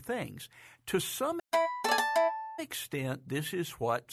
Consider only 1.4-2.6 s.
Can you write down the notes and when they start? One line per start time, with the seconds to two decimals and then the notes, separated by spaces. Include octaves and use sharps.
1.53 E4 B5
1.84 A4 A5
1.88 D5 G#5
1.98 A5
2.16 E4